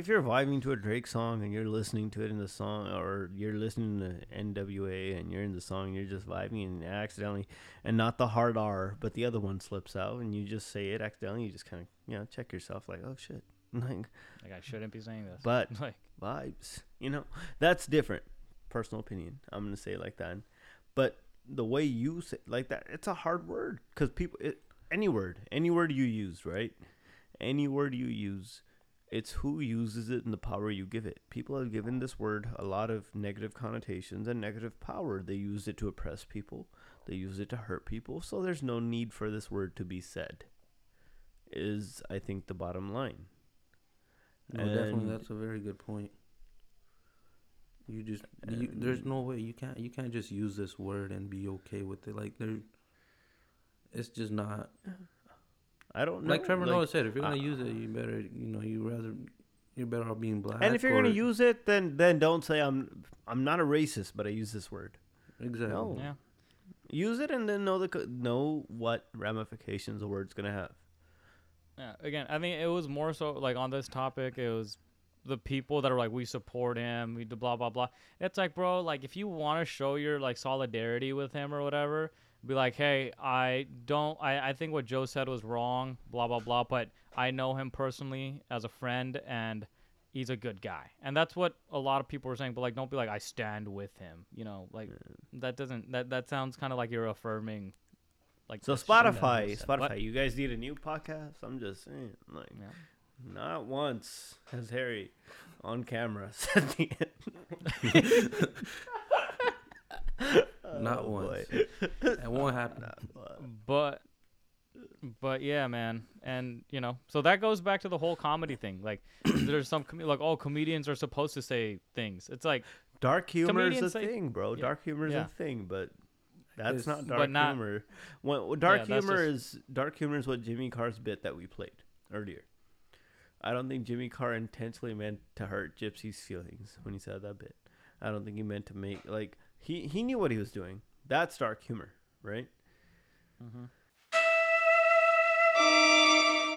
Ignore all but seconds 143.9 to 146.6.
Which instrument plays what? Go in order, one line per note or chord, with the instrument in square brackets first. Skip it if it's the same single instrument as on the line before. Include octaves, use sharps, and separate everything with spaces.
[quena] E5
[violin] D#4 D6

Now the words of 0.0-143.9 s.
if you're vibing to a Drake song and you're listening to it in the song, or you're listening to NWA and you're in the song, and you're just vibing and accidentally, and not the hard R, but the other one slips out, and you just say it accidentally. You just kind of you know check yourself like, oh shit, like like I shouldn't be saying this. But- like vibes, you know, that's different. Personal opinion. I'm gonna say it like that, but the way you say like that, it's a hard word because people, it, any word, any word you use, right? Any word you use, it's who uses it and the power you give it. People have given this word a lot of negative connotations and negative power. They use it to oppress people. They use it to hurt people. So there's no need for this word to be said. Is I think the bottom line. No, definitely, that's a very good point. You just, you, there's no way you can't, you can't just use this word and be okay with it. Like there, it's just not. I don't know. Like Trevor like- Noah said, if you're gonna uh, use it, you better, you know, you rather, you're better off being black. And if you're or- gonna use it, then then don't say I'm I'm not a racist, but I use this word. exactly, No. yeah. Use it and then know the know what ramifications the word's gonna have. Yeah, again, I think it was more so like on this topic. It was the people that are like, we support him, we do blah blah blah. It's like, bro, like if you want to show your like solidarity with him or whatever, be like, hey, I don't, I, I think what Joe said was wrong, blah blah blah, but I know him personally as a friend and he's a good guy, and that's what a lot of people were saying. But like, don't be like, I stand with him, you know, like that doesn't that that sounds kind of like you're affirming. Like So the shit that Spotify, Spotify, What? you guys need a new podcast? I'm just saying, like, Yeah. not once has Harry on camera said the end. Not Oh, once. boy. It won't happen. but but yeah man and you know so that goes back to the whole comedy thing like there's some com- like oh comedians are supposed to say things it's like Dark humor is a say- thing, bro. Yeah. Dark humor is Yeah. a thing, but that's It's- not dark not- humor. When, when dark Yeah, that's humor is dark humor is what Jimmy Carr's bit that we played earlier. I don't think Jimmy Carr intentionally meant to hurt Gypsy's feelings when he said that bit. I don't think he meant to make like he he knew what he was doing. That's dark humor, right? Mm-hmm.